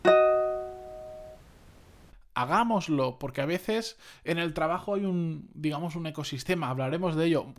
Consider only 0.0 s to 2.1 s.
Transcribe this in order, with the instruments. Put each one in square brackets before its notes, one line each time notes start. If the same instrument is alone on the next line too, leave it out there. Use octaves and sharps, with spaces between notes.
[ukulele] F#4 D#5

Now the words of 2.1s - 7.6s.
hagámoslo, porque a veces en el trabajo hay un, digamos, un ecosistema, hablaremos de ello,